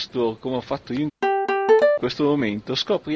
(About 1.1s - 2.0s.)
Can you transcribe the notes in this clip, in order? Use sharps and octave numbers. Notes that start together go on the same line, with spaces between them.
G4
G4
A4
D5